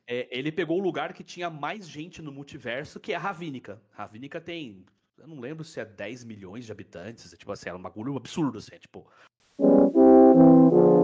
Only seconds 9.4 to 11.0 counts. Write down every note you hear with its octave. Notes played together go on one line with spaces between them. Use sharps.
F3 G3 G#3 B3 C#4
C4 E4 G4
E3 C4
D3 F3 B3 D4 F4 G#4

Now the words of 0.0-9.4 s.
é, ele pegou o lugar que tinha mais gente no multiverso, que é a Ravínica. Ravínica tem, eu não lembro se é 10 milhões de habitantes, é, tipo assim, é um bagulho absurdo, assim, é, tipo,